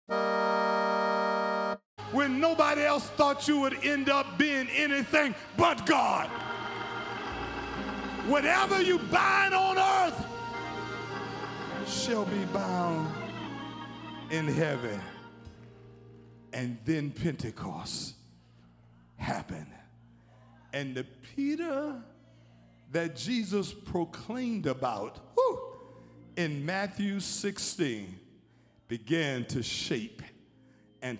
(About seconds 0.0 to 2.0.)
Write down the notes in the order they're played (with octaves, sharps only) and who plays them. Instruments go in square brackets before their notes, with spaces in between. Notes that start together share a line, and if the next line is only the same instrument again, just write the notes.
[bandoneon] G3 A#3 A#4 D#5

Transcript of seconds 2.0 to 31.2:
when nobody else thought you would end up being anything but God? Whatever you bind on earth shall be bound in heaven. And then Pentecost happened. And the Peter that Jesus proclaimed about, in Matthew 16 began to shape and